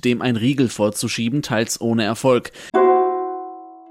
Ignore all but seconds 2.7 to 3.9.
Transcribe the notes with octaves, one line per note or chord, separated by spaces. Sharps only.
E4 F#4 C5